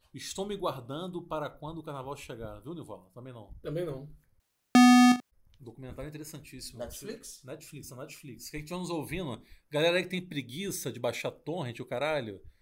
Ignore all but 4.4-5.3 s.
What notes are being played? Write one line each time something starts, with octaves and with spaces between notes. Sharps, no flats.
B3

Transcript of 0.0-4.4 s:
Estou me guardando para quando o carnaval chegar. Viu, Nivola? Também não. Também não.